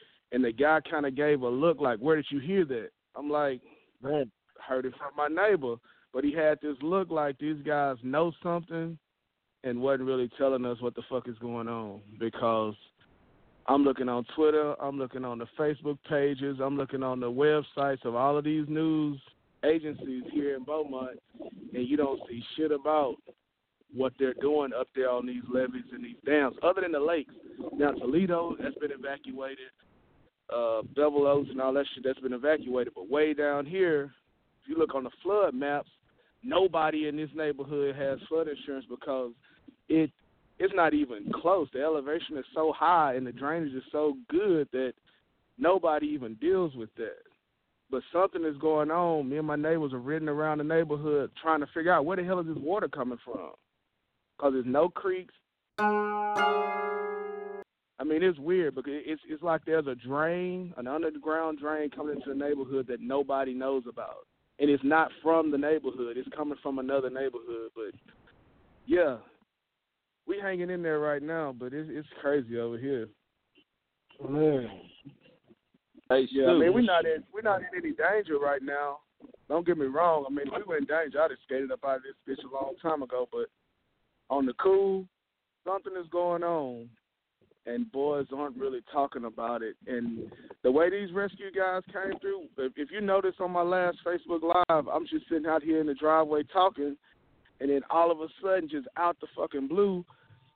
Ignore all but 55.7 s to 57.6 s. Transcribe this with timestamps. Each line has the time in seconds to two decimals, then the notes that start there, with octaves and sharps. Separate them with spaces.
55.78 G#3
56.36 G3 G#4 F5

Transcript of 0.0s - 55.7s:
And the guy kind of gave a look like, "Where did you hear that?" I'm like, "Man, heard it from my neighbor." But he had this look like these guys know something and wasn't really telling us what the fuck is going on because I'm looking on Twitter, I'm looking on the Facebook pages, I'm looking on the websites of all of these news agencies here in Beaumont, and you don't see shit about what they're doing up there on these levees and these dams, other than the lakes. Now Toledo has been evacuated, uh, Bevil Oaks and all that shit that's been evacuated, but way down here, if you look on the flood maps, nobody in this neighborhood has flood insurance because it it's not even close. The elevation is so high and the drainage is so good that nobody even deals with that. But something is going on. Me and my neighbors are riding around the neighborhood trying to figure out where the hell is this water coming from? Because there's no creeks.